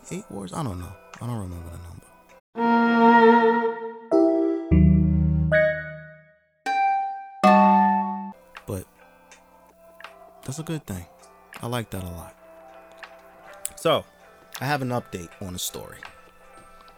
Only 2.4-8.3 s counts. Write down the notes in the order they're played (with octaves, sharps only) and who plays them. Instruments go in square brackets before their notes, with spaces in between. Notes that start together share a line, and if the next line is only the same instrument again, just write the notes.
[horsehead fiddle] A#3 A#4
[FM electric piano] E4 G4 A#4 E5
D#2 D#3 F#3
D#5 F#6 G#6 A#6 C#7
[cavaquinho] G5
[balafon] G3 [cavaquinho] F#4 A5